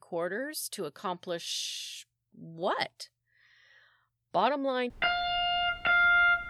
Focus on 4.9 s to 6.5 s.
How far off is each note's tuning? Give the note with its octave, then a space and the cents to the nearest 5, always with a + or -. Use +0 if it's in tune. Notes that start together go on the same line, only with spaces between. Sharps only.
F5 +15
F5 +5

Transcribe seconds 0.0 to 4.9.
quarters to accomplish what? Bottom line